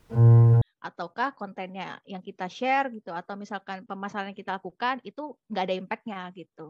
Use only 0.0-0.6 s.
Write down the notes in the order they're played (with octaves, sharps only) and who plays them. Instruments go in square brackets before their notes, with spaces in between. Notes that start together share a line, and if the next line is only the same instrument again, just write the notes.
[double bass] A#2